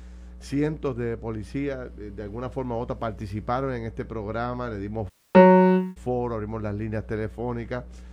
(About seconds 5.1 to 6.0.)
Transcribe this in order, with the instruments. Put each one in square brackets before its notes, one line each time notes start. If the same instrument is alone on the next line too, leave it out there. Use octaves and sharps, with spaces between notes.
[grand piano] F#3